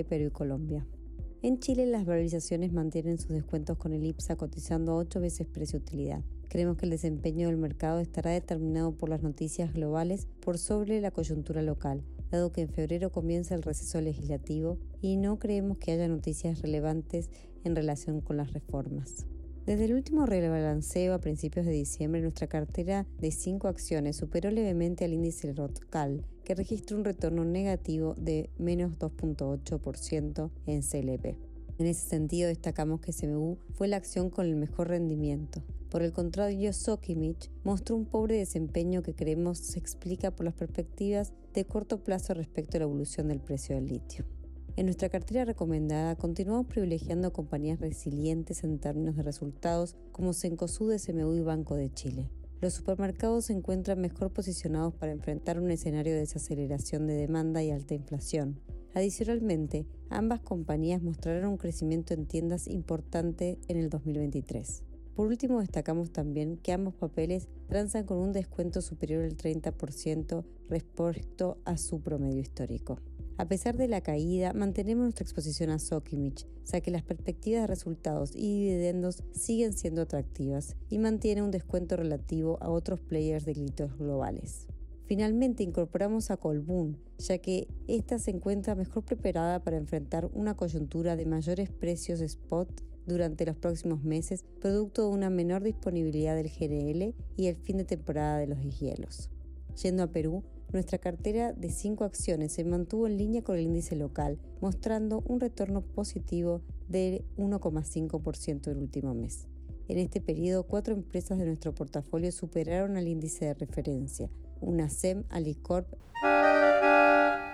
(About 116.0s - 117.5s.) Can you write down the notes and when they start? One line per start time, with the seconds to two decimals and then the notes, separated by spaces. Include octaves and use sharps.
116.15 A#5
116.23 D4 G4 F5 G#5
116.42 D#5 G5
116.54 G5
116.61 D5 F5
116.81 D4 G4 F5 G#5